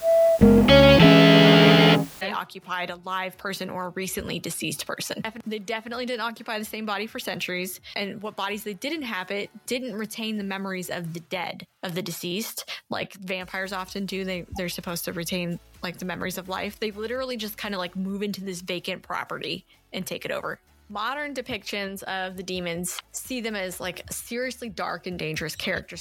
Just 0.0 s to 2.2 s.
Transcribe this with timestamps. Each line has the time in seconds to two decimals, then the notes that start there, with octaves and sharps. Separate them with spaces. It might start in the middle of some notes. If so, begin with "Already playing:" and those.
0.02 E5
0.41 F#1 G#3 B3 A#4
0.69 D2 C#4 C#5
1.00 D3 E3 G#3 C#4 E5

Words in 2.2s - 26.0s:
they occupied a live person or a recently deceased person. They definitely didn't occupy the same body for centuries, and what bodies they didn't inhabit didn't retain the memories of the dead, of the deceased, like vampires often do. They they're supposed to retain like the memories of life. They literally just kind of like move into this vacant property and take it over. Modern depictions of the demons see them as like seriously dark and dangerous characters.